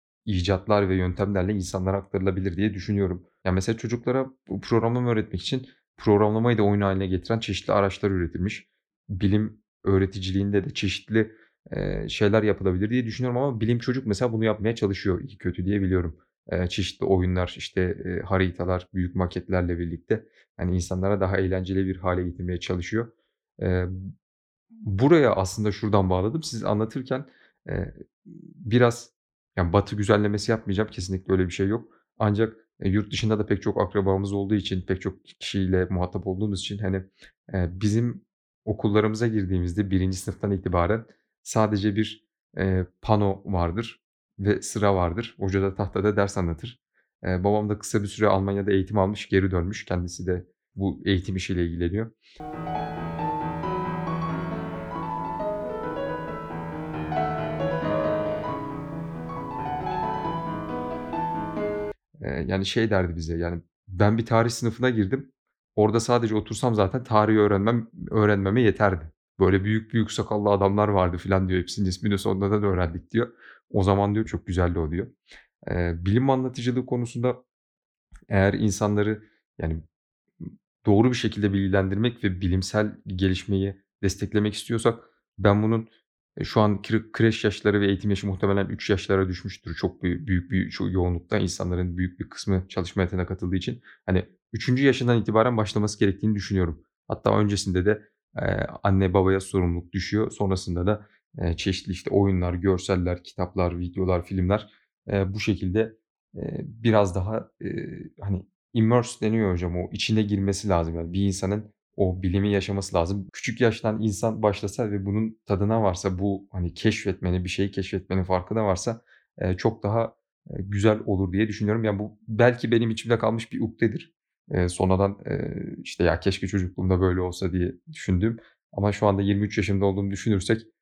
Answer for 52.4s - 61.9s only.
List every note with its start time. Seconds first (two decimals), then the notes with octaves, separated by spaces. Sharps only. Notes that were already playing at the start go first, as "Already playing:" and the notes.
Already playing: D#3 F#5
52.53 E2
52.67 F#5
52.75 A3 G#5
52.97 E2
53.19 D#3 A5
53.41 E2
53.63 F#3 B5
53.85 E2
54.07 E3 C#6
54.22 C#6
54.29 F#2
54.51 A3
54.73 C#4
54.91 B5
54.95 E3 C#6
55.03 A5
55.10 B5
55.17 F#2
55.25 A5
55.39 G#3 D#5
55.62 B3
55.69 A4
55.83 D#3 B4
55.96 C#5
56.06 E2 B4
56.27 A3 E5
56.50 E2
56.72 D#3
56.94 D#2
57.12 F#5
57.16 A3 E5
57.38 D#2
57.60 E3 C#5
57.71 B4
57.82 G#2 D#5
57.93 C#5
58.04 A3 D#5
58.26 D#4
58.44 B5
58.48 C#3 C#6
58.70 E2
58.92 E3
59.15 B3
59.29 C#6
59.36 C#3 B5
59.51 A5
59.58 D#2
59.66 F#5
59.80 F#3 F#5
59.86 G#5
59.91 A5
60.03 A3 B5
60.14 B5
60.25 E3 B5
60.47 G#2
60.69 B3
60.91 E4
61.13 E3 A5
61.34 G#2
61.56 G#3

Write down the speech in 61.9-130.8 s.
Yani, şey derdi bize, yani, ben bir tarih sınıfına girdim. Orada sadece otursam zaten tarihi öğrenmem öğrenmeme yeterdi. Böyle büyük büyük sakallı adamlar vardı filan diyor. Hepsinin ismini sonradan öğrendik diyor. O zaman diyor çok güzeldi o diyor. Eee, bilim anlatıcılığı konusunda eğer insanları, yani, doğru bir şekilde bilgilendirmek ve bilimsel gelişmeyi desteklemek istiyorsak ben bunun, eee, şu an kre kreş yaşları ve eğitim yaşı muhtemelen 3 yaşlara düşmüştür. Çok büyük büyük bir yoğunlukta insanların büyük bir kısmı çalışma hayatına katıldığı için. Hani, 3'üncü yaşından itibaren başlaması gerektiğini düşünüyorum. Hatta öncesinde de, eee, anne babaya sorumluluk düşüyor. Sonrasında da, eee, çeşitli, işte, oyunlar, görseller, kitaplar, videolar, filmler, eee, bu şekilde, eee, biraz daha, eee, hani, immerse deniyor hocam, o içine girmesi lazım. Yani, bir insanın o bilimi yaşaması lazım. Küçük yaştan insan başlasa ve bunun tadına varsa, bu, hani, keşfetmenin, bir şeyi keşfetmenin farkına varsa, eee, çok daha, güzel olur diye düşünüyorum. Ya, bu belki benim içimde kalmış bir ukdedir. Eee, sonradan, eee, işte, ya, keşke çocukluğumda böyle olsa diye düşündüğüm ama şu anda 23 yaşında olduğumu düşünürsek,